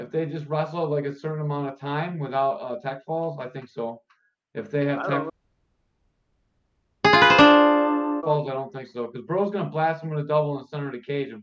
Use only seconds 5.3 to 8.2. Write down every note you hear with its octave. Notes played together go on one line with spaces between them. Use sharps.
G#4
F4
B4
C5
D4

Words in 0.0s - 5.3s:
If they just wrestle like a certain amount of time without uh, tech falls, I think so. If they have tech know.